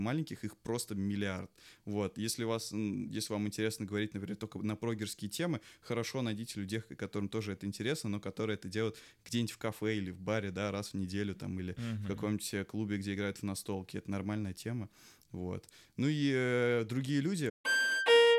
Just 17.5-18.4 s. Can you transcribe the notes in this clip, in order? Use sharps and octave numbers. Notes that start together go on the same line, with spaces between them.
G6
A#4